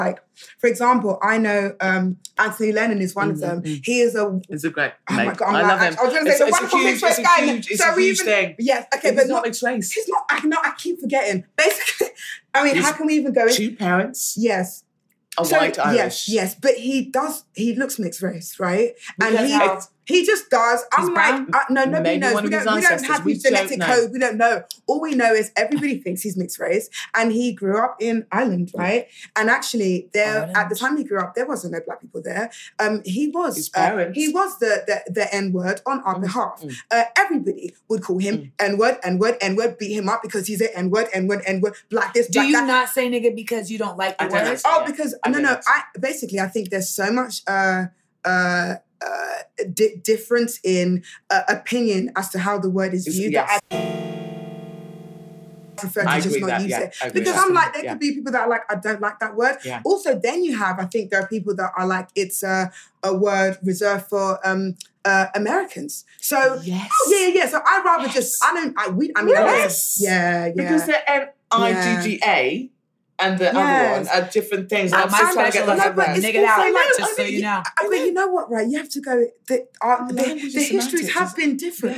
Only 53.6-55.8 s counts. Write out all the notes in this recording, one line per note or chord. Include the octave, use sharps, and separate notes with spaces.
D#3 F3 A3 C#4 E4 F#4